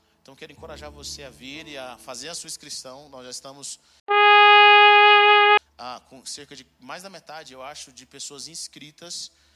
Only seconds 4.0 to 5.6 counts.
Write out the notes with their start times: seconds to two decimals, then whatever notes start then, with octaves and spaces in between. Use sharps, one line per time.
4.11 G#4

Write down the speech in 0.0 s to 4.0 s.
Então, quero encorajar você a vir e a fazer a sua inscrição. Nós já estamos